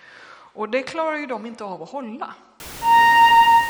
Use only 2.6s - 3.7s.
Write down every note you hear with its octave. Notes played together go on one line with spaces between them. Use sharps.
A#5